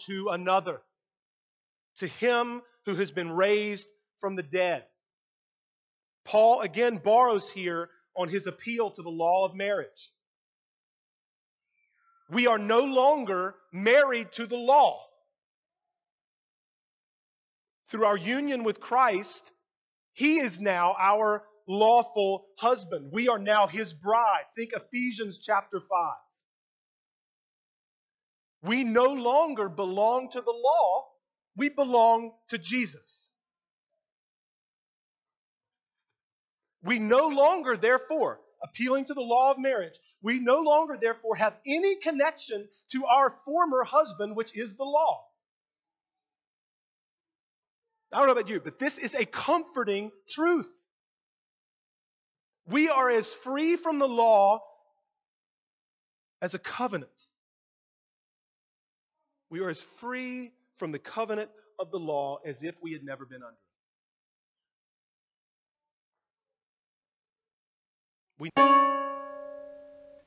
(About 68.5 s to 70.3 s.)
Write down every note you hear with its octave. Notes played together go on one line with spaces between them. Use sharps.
C#4 C#5 D5